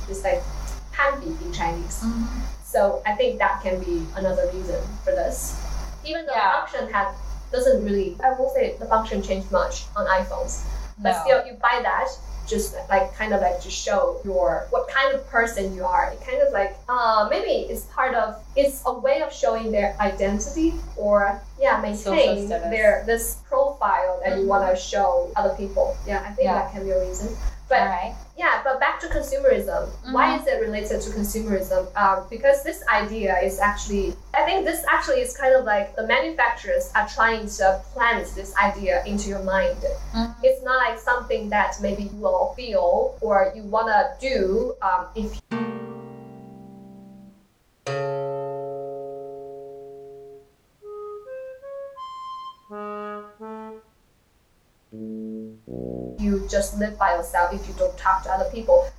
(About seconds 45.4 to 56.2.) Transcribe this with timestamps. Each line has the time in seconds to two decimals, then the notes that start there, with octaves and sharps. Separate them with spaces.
45.51 C2 G3 A3 A#3 D5
47.87 C#3 A4
50.82 G#4
51.25 C5
51.62 C#5
51.96 C6
52.69 G#3
53.39 A3
54.93 A2
55.67 B1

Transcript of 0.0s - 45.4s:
It's like 攀比 in Chinese. Mhm. So I think that can be another reason for this. Even though Yeah. the function had doesn't really, I won't say the function changed much on iPhones, but No. still you buy that just like kind of like to show your what kind of person you are. It kind of like uh, maybe it's part of it's a way of showing their identity or yeah maintain their this profile that you Mhm. want to show other people. Yeah, I think Yeah. that can be a reason. But Alright. yeah, but back to consumerism. Why is it related to consumerism? Um, because this idea is actually, I think this actually is kind of like the manufacturers are trying to plant this idea into your mind. Mhm. It's not like something that maybe you will feel or you wanna do um, if